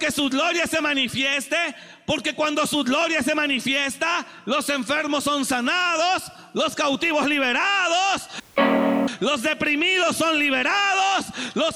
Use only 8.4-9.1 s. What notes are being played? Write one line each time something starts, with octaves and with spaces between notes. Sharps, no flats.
A#2 G3 A#3 C#4 C#5